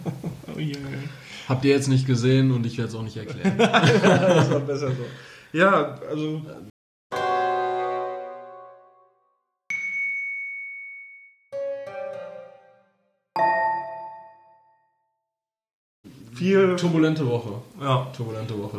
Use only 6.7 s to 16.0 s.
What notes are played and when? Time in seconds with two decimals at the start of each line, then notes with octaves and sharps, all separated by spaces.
7.12 B2 G4 C5 C#5 F#5 C6
9.70 C#7
11.52 C#4
11.87 G3
12.13 F3
13.36 E5 A5